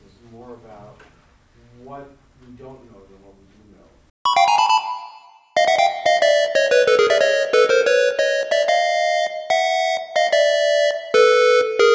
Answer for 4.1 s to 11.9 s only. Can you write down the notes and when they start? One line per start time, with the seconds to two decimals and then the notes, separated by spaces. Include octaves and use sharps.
4.25 B5 C#6
4.36 F5 G5
4.48 G#5 A#5
4.58 A5 B5
4.69 A5 B5
5.57 D#5 F5
5.67 E5 F#5
5.78 F5 G5
6.06 D#5 F5
6.22 D5 E5
6.55 C#5 D#5
6.71 B4 C#5
6.88 A4 B4
6.99 G#4 A#4
7.10 D5 E5
7.21 C#5 D#5
7.53 A4 B4
7.69 A#4 C5
7.86 B4 C#5
8.19 C#5 D#5
8.51 D5 E5
8.68 D#5 F5
9.50 E5 F#5
10.16 D#5 F5
10.33 D5 E5
11.14 A4 B4
11.79 G#4 A#4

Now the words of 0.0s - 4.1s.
it was more about what we don't know than what we do know,